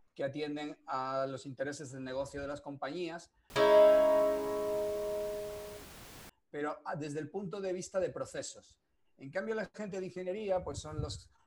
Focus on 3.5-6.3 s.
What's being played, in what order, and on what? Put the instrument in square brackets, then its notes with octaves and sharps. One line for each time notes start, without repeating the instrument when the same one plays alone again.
[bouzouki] G#3 C#4 D#4 E4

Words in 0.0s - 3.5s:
que atienden a los intereses del negocio de las compañías,